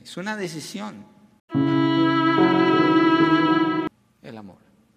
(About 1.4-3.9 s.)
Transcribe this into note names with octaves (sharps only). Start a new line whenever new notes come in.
C#3 E4
E3
F#3
D#3
E3
D#3
E3
F#3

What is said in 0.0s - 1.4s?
Es una decisión,